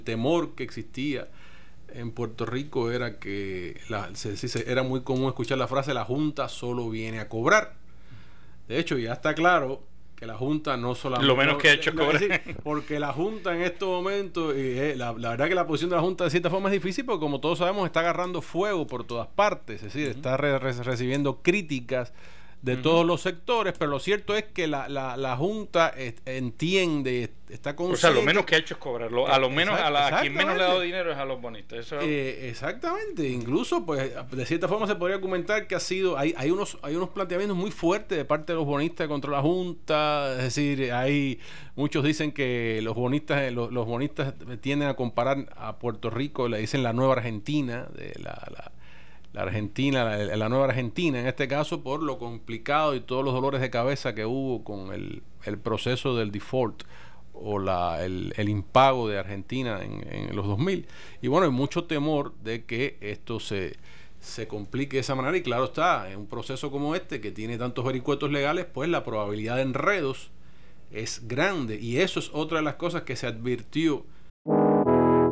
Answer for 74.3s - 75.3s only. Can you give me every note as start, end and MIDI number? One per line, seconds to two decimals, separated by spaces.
74.48 74.81 51
74.48 74.81 56
74.48 74.81 59
74.48 74.81 62
74.85 75.27 40
74.85 75.27 47
74.85 75.27 64
74.85 75.27 68